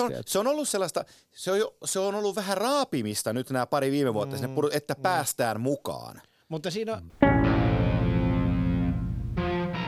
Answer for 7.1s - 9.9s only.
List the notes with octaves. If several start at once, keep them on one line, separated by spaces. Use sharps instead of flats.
E1 A1 C#4
F2
F3
B1 A#5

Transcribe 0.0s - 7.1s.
on, se on ollut sellaista, se on, se on ollut vähän raapimista nyt nämä pari viime vuotta, mm, pudu, että päästään mukaan. Mutta, siinä, Mm.